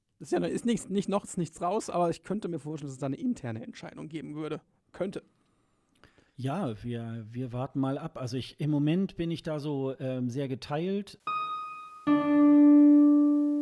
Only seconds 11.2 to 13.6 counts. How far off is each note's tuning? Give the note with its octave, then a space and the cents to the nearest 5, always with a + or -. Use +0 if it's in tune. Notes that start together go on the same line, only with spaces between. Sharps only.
D#6 +5
D4 -5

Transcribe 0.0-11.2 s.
Ist ja ist nichts, nicht noch ist nichts raus, aber ich könnte mir vorstellen, dass es da eine interne Entscheidung geben würde. Könnte. Ja, wir, wir warten mal ab. Also ich, im Moment bin ich da so ähm, sehr geteilt.